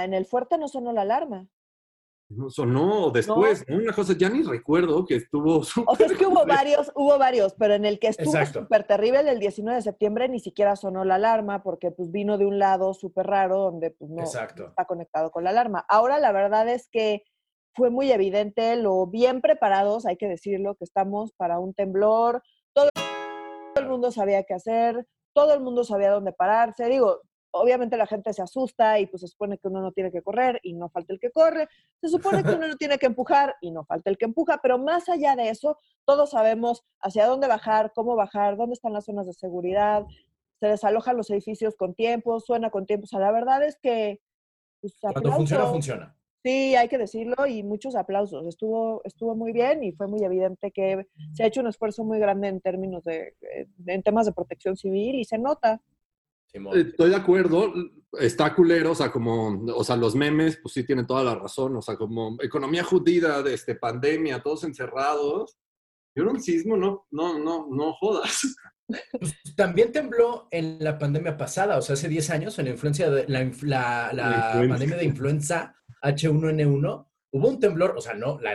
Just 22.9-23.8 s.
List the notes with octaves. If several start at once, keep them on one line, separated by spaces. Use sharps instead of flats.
E4 G#4 C#5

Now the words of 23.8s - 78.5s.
el mundo sabía qué hacer, todo el mundo sabía dónde pararse, digo, obviamente la gente se asusta y pues se supone que uno no tiene que correr y no falta el que corre, se supone que uno no tiene que empujar y no falta el que empuja, pero más allá de eso, todos sabemos hacia dónde bajar, cómo bajar, dónde están las zonas de seguridad, se desalojan los edificios con tiempo, suena con tiempo, o sea, la verdad es que... Pues, Cuando funciona, funciona. Sí, hay que decirlo y muchos aplausos. Estuvo, estuvo muy bien y fue muy evidente que se ha hecho un esfuerzo muy grande en términos de, eh, en temas de protección civil y se nota. Estoy de acuerdo, está culero, o sea, como, o sea, los memes, pues sí tienen toda la razón, o sea, como economía judida, de este, pandemia, todos encerrados. Yo un sismo, no, no, no, no jodas. Pues, también tembló en la pandemia pasada, o sea, hace 10 años, en la influencia de la, la, la pandemia de influenza H1N1, hubo un temblor, o sea, no, la